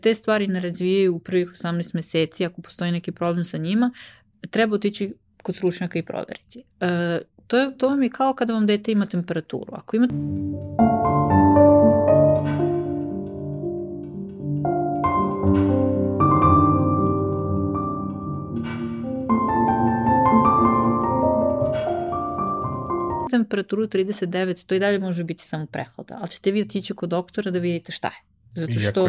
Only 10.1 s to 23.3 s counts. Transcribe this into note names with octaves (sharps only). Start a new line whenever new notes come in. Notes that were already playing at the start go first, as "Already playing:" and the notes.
Already playing: G2 D3 A3
G2
D4
A3 F5
D3 C6
G2 A5
D4 D5
A3
D3 D#5
D3
F4
D4
G3
D3
F4
D4
G3
D3
F4 F5
D4
C6
G3
G2
C4
G3
D#3 D6
C6
G2 D6
C4
G3
D#3
G2
C4 D6
G3
D#3
A#2
A#2
C4
A3 C6
A5
A#2
G5
A#2
A5
C4 A5
C6
A3
D6
A#2
C6
A#2 C6
A#5
C4
D#5
A3
D5
C3 D#5
F4 F5
D4 D6
G3 D6
C3 C6
F4 C6
A#5